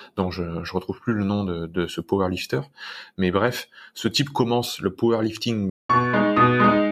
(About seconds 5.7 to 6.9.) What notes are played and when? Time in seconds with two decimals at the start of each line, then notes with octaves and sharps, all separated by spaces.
5.89 B2 C#6
6.13 G#3 D#4
6.37 B2 D#6
6.60 G#3 D#4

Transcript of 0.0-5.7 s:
dont je, je retrouve plus le nom de, de ce powerlifter. Mais bref, ce type commence le powerlifting.